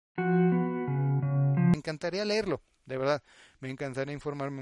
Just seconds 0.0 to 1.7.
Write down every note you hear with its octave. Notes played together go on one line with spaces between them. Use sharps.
F3 F#4
B3
C#3
C#3
F3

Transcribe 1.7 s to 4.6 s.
encantaría leerlo, de verdad, me encantaría informarme